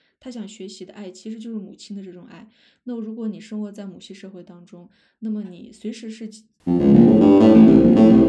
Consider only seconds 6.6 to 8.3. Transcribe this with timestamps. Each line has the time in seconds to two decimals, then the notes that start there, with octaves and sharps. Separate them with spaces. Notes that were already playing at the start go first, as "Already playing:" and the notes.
6.67 F2
6.80 C#2
6.94 A#1
7.07 A2
7.20 G2
7.39 A2
7.54 A1
7.66 C2
7.83 A#1
7.95 A2
8.10 C2